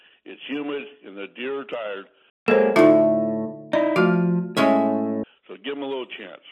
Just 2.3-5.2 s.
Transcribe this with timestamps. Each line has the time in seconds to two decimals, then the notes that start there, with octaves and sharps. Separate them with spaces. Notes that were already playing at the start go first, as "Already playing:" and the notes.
2.48 F#3 G#3 A#3 A4 C5
2.76 A2 D3 A3 D#4 F4
3.73 D#4 E4 D5
3.96 F3 A3 F#4 F5
4.57 A2 G#3 C#4 E5